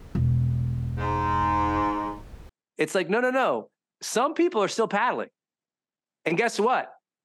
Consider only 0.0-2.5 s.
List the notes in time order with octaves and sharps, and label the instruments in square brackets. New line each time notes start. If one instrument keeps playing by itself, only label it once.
[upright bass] E1
[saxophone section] G#2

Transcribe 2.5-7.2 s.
It's like, no, no, no. Some people are still paddling. And guess what?